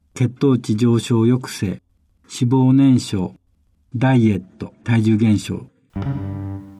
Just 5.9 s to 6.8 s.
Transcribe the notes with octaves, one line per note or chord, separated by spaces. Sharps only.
G2
C#3
G2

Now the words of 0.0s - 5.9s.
血糖値上昇抑制、脂肪燃焼、ダイエット、体重減少、